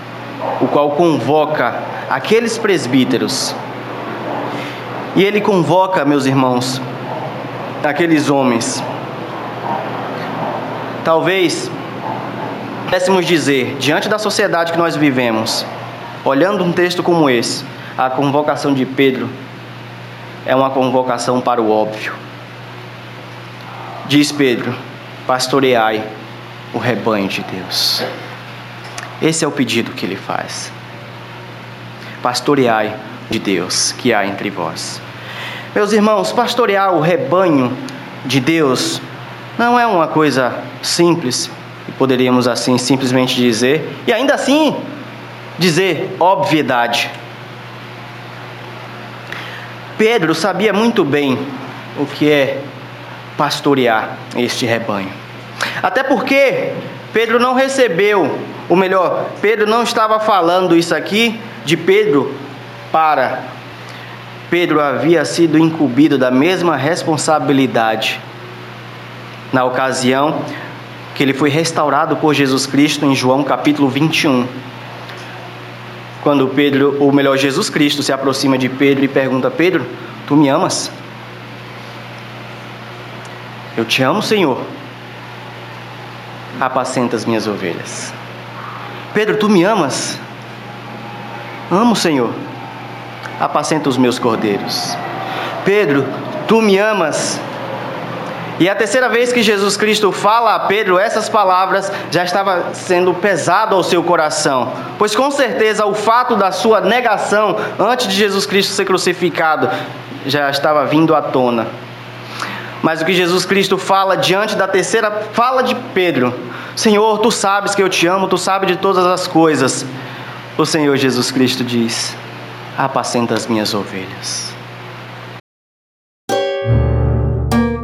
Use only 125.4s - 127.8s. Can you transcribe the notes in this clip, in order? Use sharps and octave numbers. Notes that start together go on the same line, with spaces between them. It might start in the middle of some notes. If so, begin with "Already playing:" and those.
G4 C#5
D2 A#2
A#3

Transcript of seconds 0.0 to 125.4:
o qual convoca aqueles presbíteros. E ele convoca, meus irmãos, aqueles homens Talvez pudéssemos dizer, diante da sociedade que nós vivemos, olhando um texto como esse, a convocação de Pedro é uma convocação para o óbvio. Diz Pedro: pastoreai o rebanho de Deus. Esse é o pedido que ele faz. Pastoreai de Deus que há entre vós. Meus irmãos, pastorear o rebanho de Deus não é uma coisa simples, poderíamos assim simplesmente dizer, e ainda assim dizer obviedade. Pedro sabia muito bem o que é pastorear este rebanho. Até porque Pedro não recebeu, ou melhor, Pedro não estava falando isso aqui de Pedro para. Pedro havia sido incumbido da mesma responsabilidade na ocasião que ele foi restaurado por Jesus Cristo em João capítulo 21. Quando Pedro, ou melhor, Jesus Cristo se aproxima de Pedro e pergunta: Pedro, tu me amas? Eu te amo, Senhor. Apacenta as minhas ovelhas. Pedro, tu me amas? Amo, Senhor. Apacenta os meus cordeiros. Pedro, tu me amas? E a terceira vez que Jesus Cristo fala a Pedro essas palavras já estava sendo pesado ao seu coração, pois com certeza o fato da sua negação antes de Jesus Cristo ser crucificado já estava vindo à tona. Mas o que Jesus Cristo fala diante da terceira fala de Pedro: Senhor, tu sabes que eu te amo, tu sabes de todas as coisas. O Senhor Jesus Cristo diz: Apacenta as minhas ovelhas.